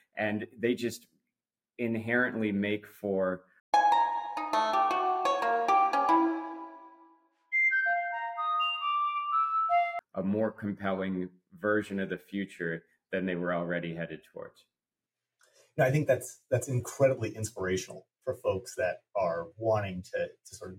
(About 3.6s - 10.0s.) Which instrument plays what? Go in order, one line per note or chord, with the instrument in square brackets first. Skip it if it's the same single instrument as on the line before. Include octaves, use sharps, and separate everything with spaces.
[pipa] G#5
A#5
D#4
A3
G4
F#4
C#5
A#3
G4
C#4
E4
[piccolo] C7
G6
F5
A#5
D#6
F7
D6
E6
F5